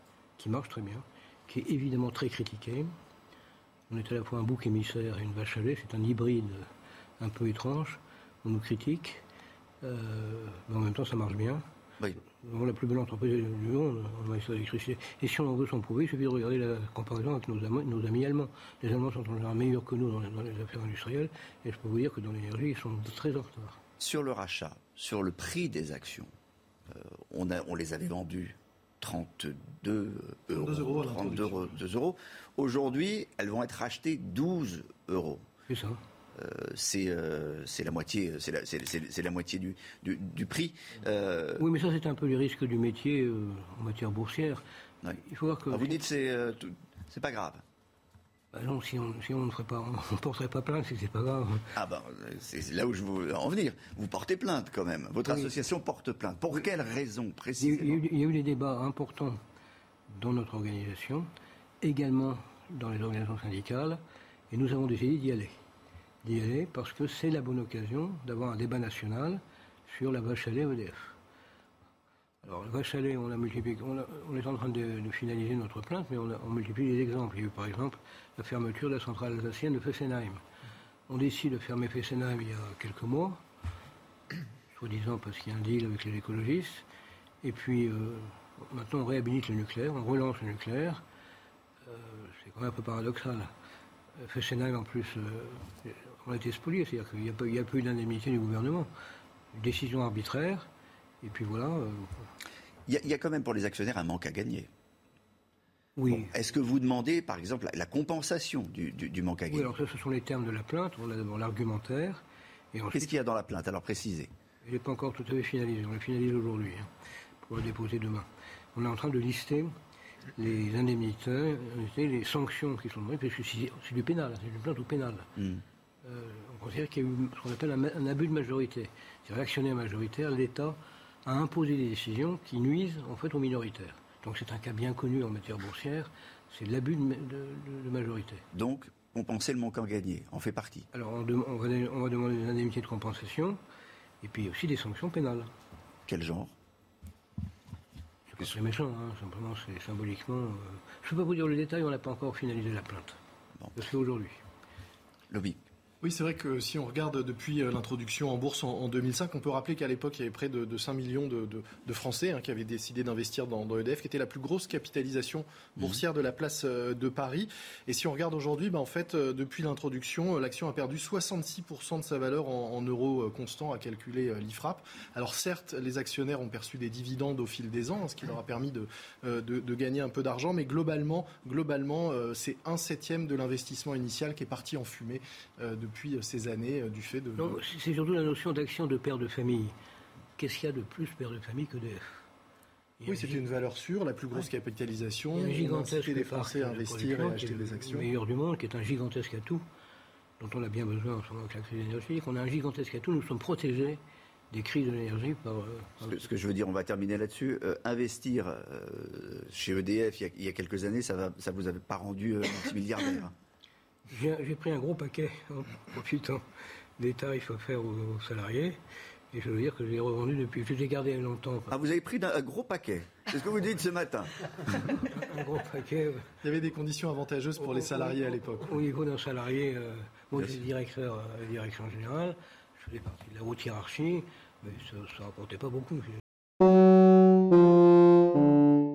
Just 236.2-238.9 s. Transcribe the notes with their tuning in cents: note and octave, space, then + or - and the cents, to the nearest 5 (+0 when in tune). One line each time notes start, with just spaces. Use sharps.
F#3 +25
F3 -10
D3 -20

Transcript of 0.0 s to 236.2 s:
qui marche très bien, qui est évidemment très critiquée. On est à la fois un bouc émissaire et une vache à lait, c'est un hybride un peu étrange. On nous critique, euh, mais en même temps ça marche bien. Oui. la plus belle entreprise du monde en matière d'électricité. Et si on en veut s'en prouver, il suffit de regarder la comparaison avec nos, amis, allemands. Les Allemands sont en général meilleurs que nous dans les, affaires industrielles, et je peux vous dire que dans l'énergie, ils sont très en retard. Sur le rachat, sur le prix des actions, euh, on, a, on les avait vendues 32 euros. 32 euros. Aujourd'hui, elles vont être rachetées 12 euros. C'est ça. Euh, euh, c'est la moitié, c'est la, la, moitié du, du, prix. Euh, oui, mais ça c'est un peu les risques du métier en matière boursière. Il faut voir que. Ah, vous dites c'est c'est pas grave. Bah non, si on, si on ne ferait pas, on porterait pas plainte, c'est pas grave. Ah ben, c'est là où je veux en venir. Vous portez plainte quand même. Votre association porte plainte. Pour quelle raison précisément il y, a eu, des débats importants dans notre organisation, également dans les organisations syndicales, et nous avons décidé d'y aller d'y aller parce que c'est la bonne occasion d'avoir un débat national sur la vache à lait EDF. Alors, la vache à lait, on, multiplié, on, est en train de, finaliser notre plainte, mais on, multiplie les exemples. Il y a eu par exemple la fermeture de la centrale alsacienne de Fessenheim. On décide de fermer Fessenheim il y a quelques mois, soi-disant parce qu'il y a un deal avec les écologistes. Et puis, euh, maintenant, on réhabilite le nucléaire, on relance le nucléaire. Euh, c'est quand même un peu paradoxal. Fessenheim, en plus, euh, on a été spolié, c'est-à-dire qu'il n'y a, pas eu d'indemnité du gouvernement. décision arbitraire, et puis voilà. Euh, il y, a quand même pour les actionnaires un manque à gagner. Oui. Est-ce que vous demandez, par exemple, la, compensation du, manque à gagner Oui, alors ça, ce sont les termes de la plainte. On a d'abord l'argumentaire. Qu'est-ce qu'il y a dans la plainte Alors précisez? Elle n'est pas encore tout à fait finalisée. On la finalise aujourd'hui, hein, pour la déposer demain. On est en train de lister les indemnités, les sanctions qui sont données, parce que c'est du pénal, c'est une plainte au pénal. Hmm. Euh, on considère qu'il y a eu ce qu'on appelle un, abus de majorité. C'est l'actionnaire majoritaire, l'État a imposé des décisions qui nuisent en fait aux minoritaires. Donc c'est un cas bien connu en matière boursière, c'est l'abus de, majorité. Donc compenser le manquant gagné en fait partie. Alors on, on, va, on va demander des indemnités de compensation et puis aussi des sanctions pénales. Quel genre? C'est méchant, hein, simplement, c'est symboliquement. Euh, je ne peux pas vous dire le détail, on n'a pas encore finalisé la plainte. Bon. Parce qu'aujourd'hui. Lobby. Oui, c'est vrai que si on regarde depuis euh, l'introduction en bourse en, 2005, on peut rappeler qu'à l'époque, il y avait près de, 5 millions de, Français hein, qui avaient décidé d'investir dans, EDF, qui était la plus grosse capitalisation boursière de la place euh, de Paris. Et si on regarde aujourd'hui, ben, en fait, euh, depuis l'introduction, l'action a perdu 66% de sa valeur en, euros constants, à calculer l'IFRAP. Alors certes, les actionnaires ont perçu des dividendes au fil des ans, hein, ce qui leur a permis de, de gagner un peu d'argent, mais globalement, globalement c'est un septième de l'investissement initial qui est parti en fumée depuis depuis ces années euh, du fait de... C'est surtout la notion d'action de père de famille. Qu'est-ce qu'il y a de plus père de famille que d'EF oui, c'est une valeur sûre, la plus grosse capitalisation. Il y a un gigantesque des Français à investir et acheter des actions. Le meilleur du monde, qui est un gigantesque atout, dont on a bien besoin en ce moment avec la crise énergétique. On a un gigantesque atout, nous sommes protégés des crises de l'énergie par, euh, Ce, que, je veux dire, on va terminer là-dessus. Euh, investir chez EDF il y, a, quelques années, ça ne ça vous avait pas rendu multimilliardaire j'ai pris un gros paquet en profitant des tarifs offerts aux, salariés. Et je veux dire que je l'ai revendu depuis. Je l'ai gardé longtemps. Ah, vous avez pris un, gros paquet C'est ce que vous dites ce matin Un gros paquet. Il y avait des conditions avantageuses pour les salariés à l'époque. Au niveau d'un salarié, euh, moi j'étais directeur à la direction générale, je faisais partie de la haute hiérarchie, mais ça ne rapportait pas beaucoup,